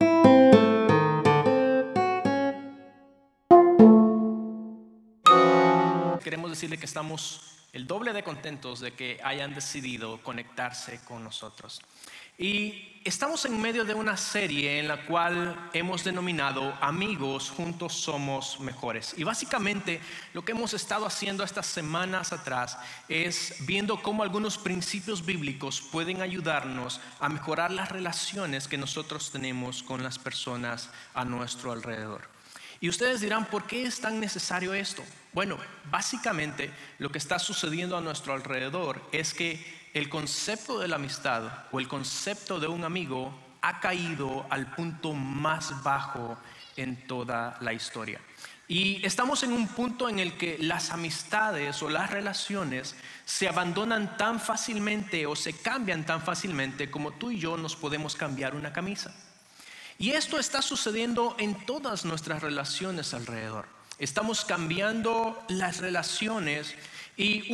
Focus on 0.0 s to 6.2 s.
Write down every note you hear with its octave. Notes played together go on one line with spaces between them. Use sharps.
E4
C4
A3
D#3
D3
C4
F#4
C#4
F4
A3
E3 F3 C#4 F#4 D#6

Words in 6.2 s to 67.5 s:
queremos decirle que estamos el doble de contentos de que hayan decidido conectarse con nosotros. Y estamos en medio de una serie en la cual hemos denominado Amigos, juntos somos mejores. Y básicamente lo que hemos estado haciendo estas semanas atrás es viendo cómo algunos principios bíblicos pueden ayudarnos a mejorar las relaciones que nosotros tenemos con las personas a nuestro alrededor. Y ustedes dirán, ¿por qué es tan necesario esto? Bueno, básicamente lo que está sucediendo a nuestro alrededor es que el concepto de la amistad o el concepto de un amigo ha caído al punto más bajo en toda la historia. Y estamos en un punto en el que las amistades o las relaciones se abandonan tan fácilmente o se cambian tan fácilmente como tú y yo nos podemos cambiar una camisa. Y esto está sucediendo en todas nuestras relaciones alrededor. Estamos cambiando las relaciones y